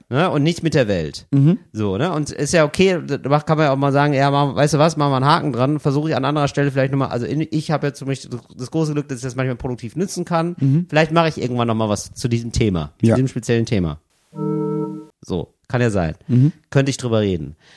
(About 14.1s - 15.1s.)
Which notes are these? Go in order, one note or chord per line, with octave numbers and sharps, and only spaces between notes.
D#3 G3 D#4 A4